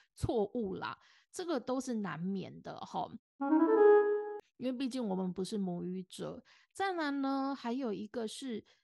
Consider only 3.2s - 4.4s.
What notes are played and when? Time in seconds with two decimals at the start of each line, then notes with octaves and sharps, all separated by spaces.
3.41 C#4
3.50 D#4
3.59 E4
3.68 A4
3.76 G#4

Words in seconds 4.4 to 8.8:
因为毕竟我们不是母语者。再来呢，还有一个是，